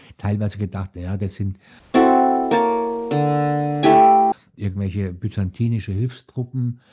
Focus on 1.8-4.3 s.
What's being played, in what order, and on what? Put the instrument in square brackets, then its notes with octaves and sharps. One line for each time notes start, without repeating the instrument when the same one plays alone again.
[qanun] C4 E4 F#4 A4
A#3 C#5 A5
D3
A3 E4 G4 G#5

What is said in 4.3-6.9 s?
irgendwelche byzantinische Hilfstruppen.